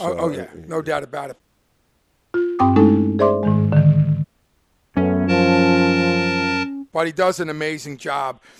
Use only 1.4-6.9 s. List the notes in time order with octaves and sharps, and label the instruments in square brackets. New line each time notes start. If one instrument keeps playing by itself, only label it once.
[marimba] F4
G2 C4 G5 D6 D#6
G#3 A3 C#4 D#4 E4 A4
G#4 C5 D5 E5 C6 D6
G#2 D#3 G#3
D3 D#3
[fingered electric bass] F#2 [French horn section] A3 B3 [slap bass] C#4
[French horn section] F3 [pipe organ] A#4 A5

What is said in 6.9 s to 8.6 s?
But he does an amazing job.